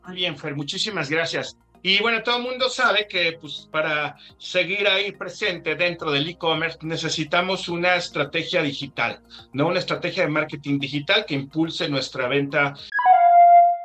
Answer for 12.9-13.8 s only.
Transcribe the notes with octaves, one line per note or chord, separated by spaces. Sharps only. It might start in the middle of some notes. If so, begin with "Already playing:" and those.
G#6
B5
F#5
F5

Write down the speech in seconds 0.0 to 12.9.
Muy bien, Fer, muchísimas gracias. Y bueno, todo el mundo sabe que pues, para seguir ahí presente dentro del e-commerce necesitamos una estrategia digital, ¿no? Una estrategia de marketing digital que impulse nuestra venta